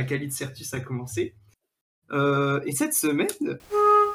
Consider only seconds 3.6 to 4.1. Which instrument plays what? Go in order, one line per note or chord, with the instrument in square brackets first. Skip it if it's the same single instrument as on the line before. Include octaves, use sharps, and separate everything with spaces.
[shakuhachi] G#4